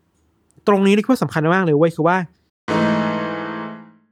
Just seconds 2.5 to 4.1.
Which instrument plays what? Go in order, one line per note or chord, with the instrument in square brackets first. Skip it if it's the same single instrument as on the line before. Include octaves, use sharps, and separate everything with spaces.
[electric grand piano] G#2 E3 A3 D#4